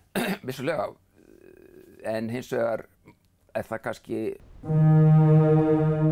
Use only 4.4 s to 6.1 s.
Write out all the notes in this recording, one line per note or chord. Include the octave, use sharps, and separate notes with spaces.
D#3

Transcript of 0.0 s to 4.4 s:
vissulega en hins vegar er það kannski